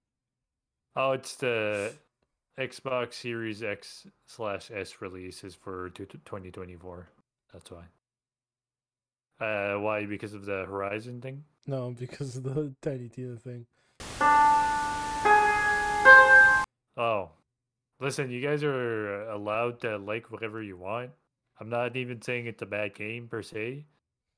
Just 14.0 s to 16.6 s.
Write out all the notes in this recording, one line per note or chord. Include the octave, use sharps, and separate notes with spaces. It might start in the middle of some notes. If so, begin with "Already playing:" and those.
D4
G#4
C5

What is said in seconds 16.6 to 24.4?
Oh, listen, you guys are allowed to like whatever you want. I'm not even saying it's a bad game per se.